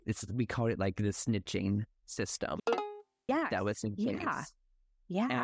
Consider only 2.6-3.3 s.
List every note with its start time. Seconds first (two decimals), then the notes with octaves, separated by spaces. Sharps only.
2.67 A#3
2.73 F#3
2.78 G#4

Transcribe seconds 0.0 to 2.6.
it's we called it like the snitching system.